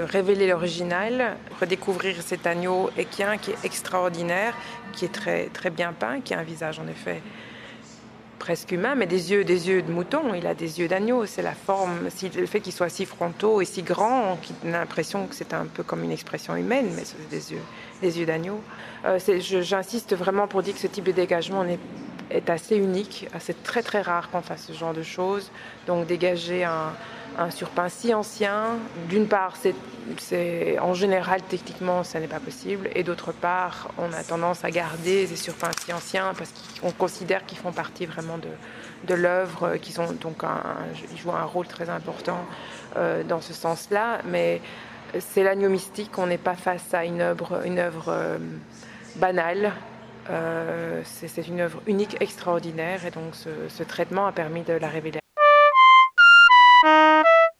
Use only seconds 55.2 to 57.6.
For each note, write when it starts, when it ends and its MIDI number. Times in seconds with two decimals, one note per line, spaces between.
55.39 55.68 74
55.74 56.05 84
56.19 56.49 89
56.50 56.83 83
56.84 57.23 63
57.24 57.45 76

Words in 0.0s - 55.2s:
révéler l'original, redécouvrir cet agneau équin qui est extraordinaire, qui est très, très bien peint, qui a un visage en effet presque humain, mais des yeux, des yeux de mouton. Il a des yeux d'agneau. C'est la forme, le fait qu'il soit si frontaux et si grand, qui donne l'impression que c'est un peu comme une expression humaine, mais c'est des yeux, des yeux d'agneau. Euh, j'insiste vraiment pour dire que ce type de dégagement est, est assez unique. C'est très très rare qu'on fasse ce genre de choses. Donc dégager un, un surpain si ancien, d'une part, c'est, en général, techniquement, ça n'est pas possible, et d'autre part, on a tendance à garder ces surpins si anciens parce qu'on considère qu'ils font partie vraiment de, de l'œuvre, qu'ils ont donc ils jouent un rôle très important euh, dans ce sens-là, mais c'est l'agneau mystique, on n'est pas face à une œuvre, une œuvre euh, banale, euh, c'est une œuvre unique, extraordinaire, et donc ce, traitement a permis de la révéler